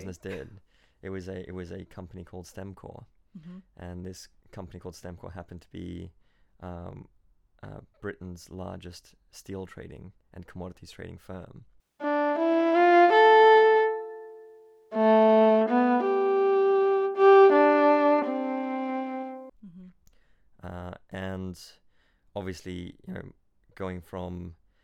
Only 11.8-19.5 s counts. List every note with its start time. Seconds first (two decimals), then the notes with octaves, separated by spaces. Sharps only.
12.02 D4
12.39 E4
12.75 F4
13.12 A4
14.96 A3
15.69 B3
16.06 G4
17.17 G4
17.53 D4
18.27 C4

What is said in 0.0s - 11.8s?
business did. It was a it was a company called Stemcor, Mhm. and this company called Stemcor happened to be um, uh, Britain's largest steel trading and commodities trading firm.